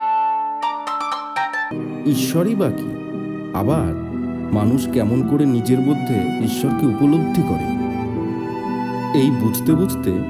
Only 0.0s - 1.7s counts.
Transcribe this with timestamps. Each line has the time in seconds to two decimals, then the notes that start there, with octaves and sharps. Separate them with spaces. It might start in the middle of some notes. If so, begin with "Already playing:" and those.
Already playing: A3 D4 A4
0.62 A#5 D6
0.87 C6 E6
1.00 D6
1.12 C6 E6
1.36 G5 A#5
1.53 A5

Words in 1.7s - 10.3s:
ঈশ্বরই বা কি? আবার, মানুষ কেমন করে নিজের মধ্যে ঈশ্বরকে উপলব্ধি করে? এই বুঝতে বুঝতে